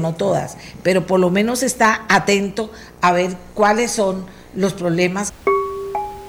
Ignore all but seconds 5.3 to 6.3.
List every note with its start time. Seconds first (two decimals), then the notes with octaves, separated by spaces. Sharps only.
5.47 G4
5.95 G#5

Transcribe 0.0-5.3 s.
no todas, pero por lo menos está atento a ver cuáles son los problemas